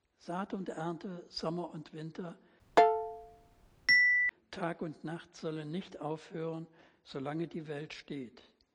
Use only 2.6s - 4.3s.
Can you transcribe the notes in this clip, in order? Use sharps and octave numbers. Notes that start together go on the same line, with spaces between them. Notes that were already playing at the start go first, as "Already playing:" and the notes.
A4 F5
B6